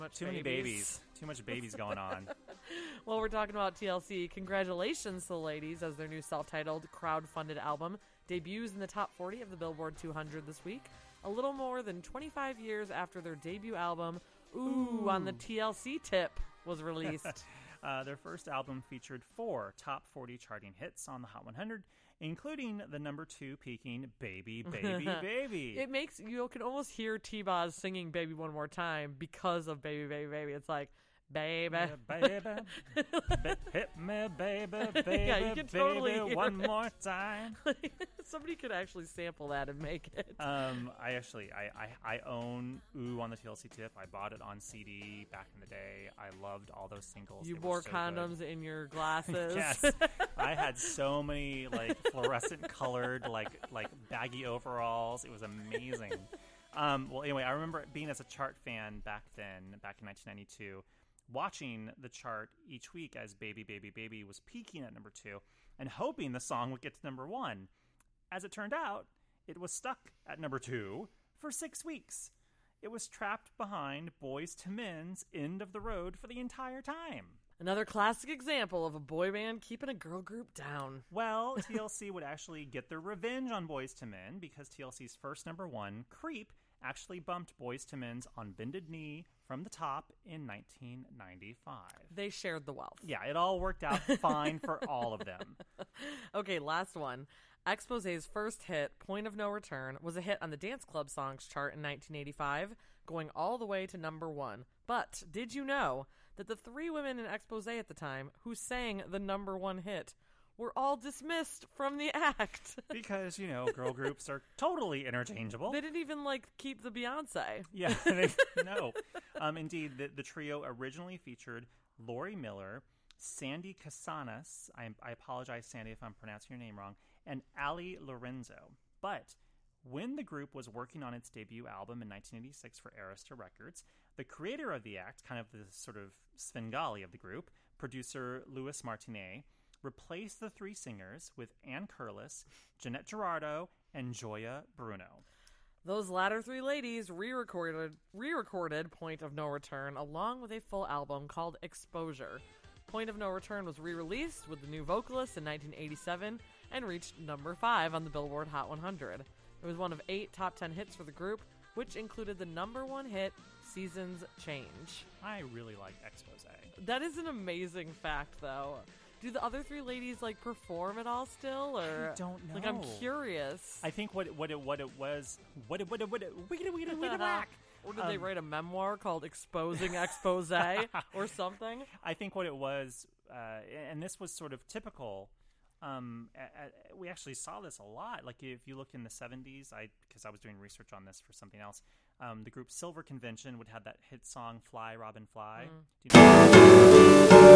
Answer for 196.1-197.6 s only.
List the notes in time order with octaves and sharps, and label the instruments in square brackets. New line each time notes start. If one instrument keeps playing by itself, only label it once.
[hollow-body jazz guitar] E2 [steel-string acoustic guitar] A2 G3 B3 E4
[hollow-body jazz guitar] F#2 [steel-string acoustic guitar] A2 G3 B3 E4
[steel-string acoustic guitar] D3 G3 D4
[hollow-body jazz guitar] F#2 [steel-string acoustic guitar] D3 G3 D4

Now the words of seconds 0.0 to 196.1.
much Too many babies. Too much babies going on. Well, we're talking about TLC. Congratulations to the ladies as their new self-titled crowd-funded album debuts in the top 40 of the Billboard 200 this week. A little more than 25 years after their debut album, Ooh, on the TLC tip was released. Uh, their first album featured four top 40 charting hits on the Hot 100, including the number two peaking Baby, Baby, Baby. it makes you can almost hear T-Boz singing "Baby One More Time" because of "Baby, Baby, Baby." It's like, "Baby, Yeah, baby, ba- hit me, baby, baby, Yeah, you can baby, totally hear one it. more time. somebody could actually sample that and make it." Um, I actually, I, I, I own Ooh on the TLC tip. I bought it on CD back in the day. I loved all those singles. you wore so condoms good. in your glasses. Yes, I had so many like fluorescent colored like like baggy overalls. It was amazing. Um, well, anyway, I remember being as a chart fan back then, back in 1992, watching the chart each week as "Baby, Baby, Baby" was peaking at number two, and hoping the song would get to number one. As it turned out, it was stuck at number two for six weeks. It was trapped behind Boyz II Men's "End of the Road" for the entire time. Another classic example of a boy band keeping a girl group down. Well, TLC would actually get their revenge on Boyz II Men because TLC's first number one, Creep, actually bumped Boyz II Men's on Bended Knee from the top in 1995. They shared the wealth. Yeah, it all worked out fine for all of them. Okay, last one. Expose's first hit, Point of No Return, was a hit on the Dance Club Songs chart in 1985, going all the way to number one. But did you know that the three women in Expose at the time who sang the number one hit were all dismissed from the act? Because, you know, girl groups are totally interchangeable. they didn't even like keep the Beyonce. Yeah, they- no. Um, indeed, the, the trio originally featured Lori Miller, Sandy Casanas. I, I apologize, Sandy, if I'm pronouncing your name wrong, and Ali Lorenzo. But when the group was working on its debut album in 1986 for Arista Records, the creator of the act, kind of the sort of Svengali of the group, producer Lewis Martineé, replaced the three singers with Ann Curless, Jeanette Jurado, and Gioia Bruno. Those latter three ladies re-recorded re-recorded Point of No Return along with a full album called Exposure. Point of No Return was re-released with the new vocalist in 1987 and reached number 5 on the Billboard Hot 100. It was one of 8 top 10 hits for the group, which included the number one hit, Seasons Change. I really like Expose. That is an amazing fact, though. Do the other three ladies like perform at all still, or I don't know. Like, I'm curious. I think what it, what it what it was what it what it what it wiggity wiggity wiggity whack. or did they Um, write a memoir called "Exposing Expose" or something? I think what it was, uh, and this was sort of typical. Um, a- a- we actually saw this a lot. Like if you look in the '70s, I because I was doing research on this for something else. Um, the group Silver Convention would have that hit song "Fly Robin Fly." Do you